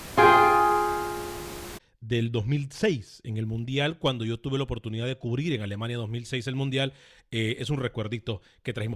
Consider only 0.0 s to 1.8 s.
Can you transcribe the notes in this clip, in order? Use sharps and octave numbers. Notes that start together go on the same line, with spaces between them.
F4 G#4 G5